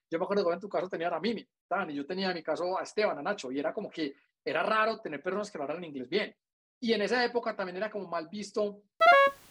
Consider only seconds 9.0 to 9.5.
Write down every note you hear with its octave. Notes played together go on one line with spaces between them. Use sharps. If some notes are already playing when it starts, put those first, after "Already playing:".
E5
F5
C#5